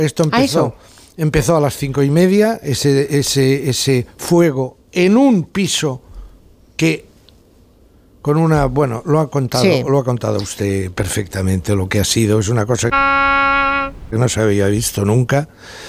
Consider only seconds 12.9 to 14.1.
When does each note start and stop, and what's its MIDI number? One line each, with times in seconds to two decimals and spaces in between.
12.93 13.85 61